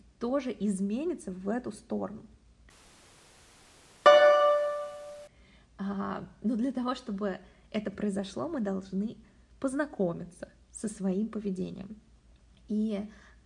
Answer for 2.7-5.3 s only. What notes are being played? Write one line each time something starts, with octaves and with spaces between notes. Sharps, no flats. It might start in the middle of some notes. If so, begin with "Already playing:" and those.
D5 F#5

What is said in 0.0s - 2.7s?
тоже изменится в эту сторону.